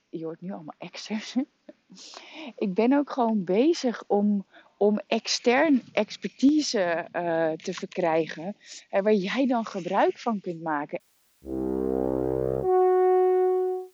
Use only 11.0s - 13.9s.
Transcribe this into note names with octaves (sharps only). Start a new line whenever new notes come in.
C2
F#4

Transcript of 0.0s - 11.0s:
Je hoort nu allemaal extras. ik ben ook gewoon bezig om, om extern expertise uh, te verkrijgen. Uh, waar jij dan gebruik van kunt maken.